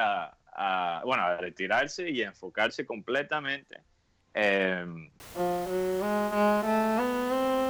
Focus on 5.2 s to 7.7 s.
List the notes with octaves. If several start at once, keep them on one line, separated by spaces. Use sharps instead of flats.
F3
F#3
G#3
G#3
A3
B3
C4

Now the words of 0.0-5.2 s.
a, bueno, a retirarse y enfocarse completamente em,